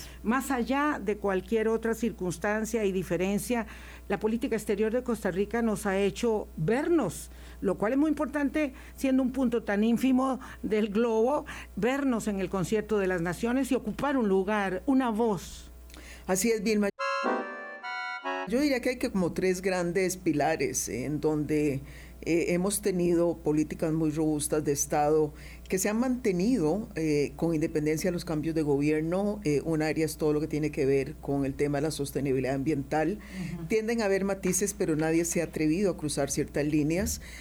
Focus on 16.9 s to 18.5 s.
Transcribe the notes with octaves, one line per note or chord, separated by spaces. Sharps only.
C#5 C6 E6 F6
A3 B3 C4 D#4 F#4 G4
D5
F#5 B5 F6
C#4 F#4 E5 G#5 A#5 B5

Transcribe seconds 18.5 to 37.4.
Yo diría que hay que como tres grandes pilares en donde eh, hemos tenido políticas muy robustas de Estado que se han mantenido eh, con independencia de los cambios de gobierno. Eh, un área es todo lo que tiene que ver con el tema de la sostenibilidad ambiental. Tienden a haber matices, pero nadie se ha atrevido a cruzar ciertas líneas.